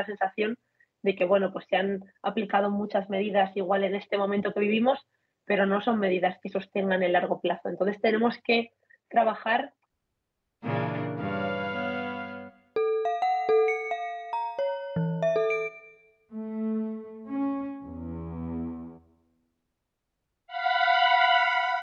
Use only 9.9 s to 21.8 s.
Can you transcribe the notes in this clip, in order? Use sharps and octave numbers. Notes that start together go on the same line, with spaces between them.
A#2 C#3 E3 D4 A#4
G2 B4 C#5 F5
B3
A4
F5
F#5
A4
C#7
F5
A#5
C#5
E3
E5
A4
D7
A3
C#4
E2
F5 F#5 B5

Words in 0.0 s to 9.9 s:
sensación de que bueno, pues se han aplicado muchas medidas igual en este momento que vivimos, pero no son medidas que sostengan el largo plazo. Entonces tenemos que trabajar